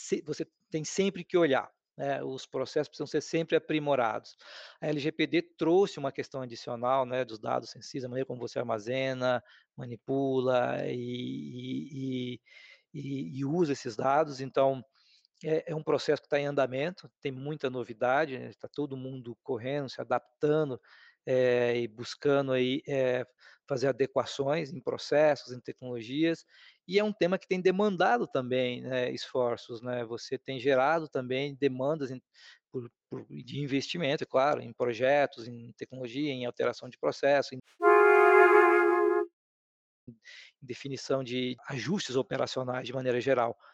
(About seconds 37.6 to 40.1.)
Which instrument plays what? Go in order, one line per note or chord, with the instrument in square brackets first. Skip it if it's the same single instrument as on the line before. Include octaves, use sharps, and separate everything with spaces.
[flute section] F4 F#4 G#4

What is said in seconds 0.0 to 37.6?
você tem sempre que olhar. Né, os processos precisam ser sempre aprimorados. A LGPD trouxe uma questão adicional né, dos dados sensíveis, a maneira como você armazena, manipula e, e, e, e usa esses dados. Então, é, é um processo que está em andamento, tem muita novidade, está né, todo mundo correndo, se adaptando é, e buscando aí é, fazer adequações em processos, em tecnologias, e é um tema que tem demandado também né, esforços, né? Você tem gerado também demandas em, por, por, de investimento, é claro, em projetos, em tecnologia, em alteração de processo, em,